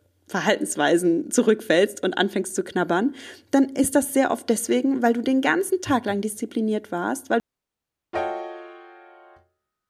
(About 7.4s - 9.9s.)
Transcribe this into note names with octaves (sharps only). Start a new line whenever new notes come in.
F4 F#4 A4 C#5 D#5 G5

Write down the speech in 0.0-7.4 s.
Verhaltensweisen zurückfällst und anfängst zu knabbern, dann ist das sehr oft deswegen, weil du den ganzen Tag lang diszipliniert warst, weil